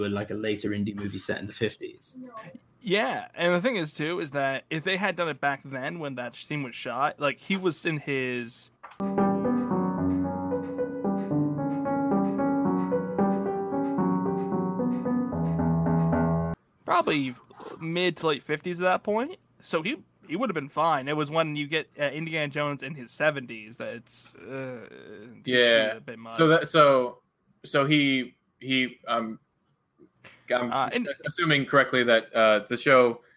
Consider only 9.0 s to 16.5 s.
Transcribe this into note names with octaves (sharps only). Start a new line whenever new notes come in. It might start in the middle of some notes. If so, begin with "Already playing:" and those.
Already playing: G3
G3
B3
F#3
F#2
C#4
B4
B4
G3
D3
C#4
C#4
G3
C#4
F#3
B4
G3
G4
C#4
F#3
G4
F#3
B3
B3
E2
E2
E2
E2